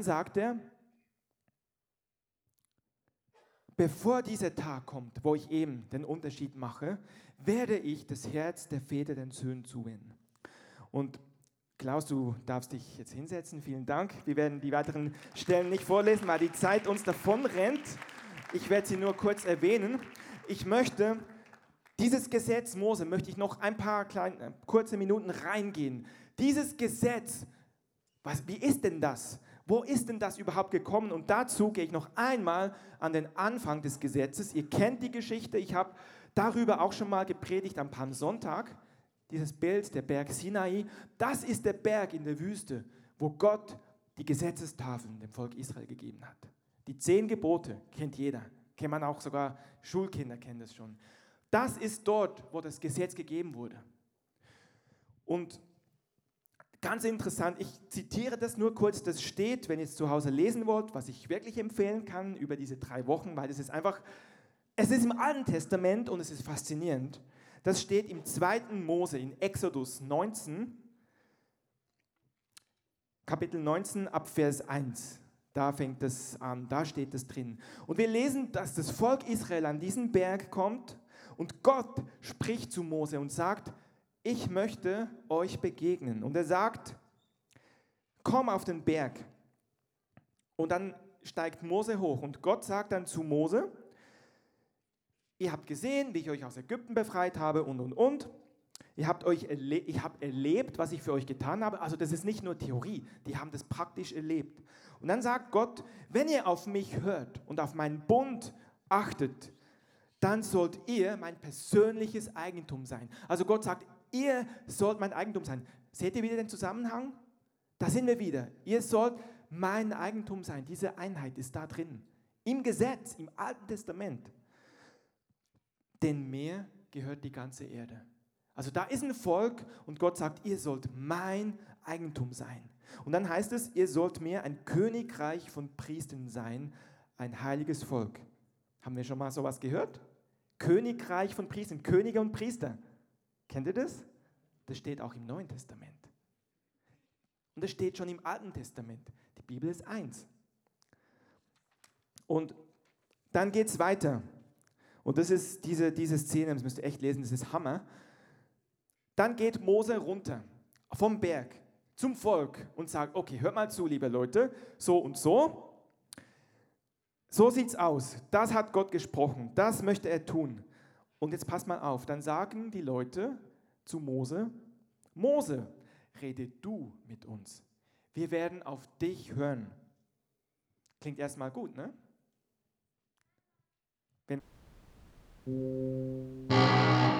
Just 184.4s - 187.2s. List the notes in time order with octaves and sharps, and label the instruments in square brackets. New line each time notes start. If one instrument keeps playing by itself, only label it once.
[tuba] C3
[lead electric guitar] B1 [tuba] C3